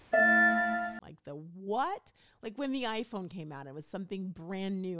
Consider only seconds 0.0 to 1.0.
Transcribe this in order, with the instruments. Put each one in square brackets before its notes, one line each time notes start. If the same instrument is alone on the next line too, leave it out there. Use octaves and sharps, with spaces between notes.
[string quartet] A3 E4 [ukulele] E5 [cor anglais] F5 [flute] A6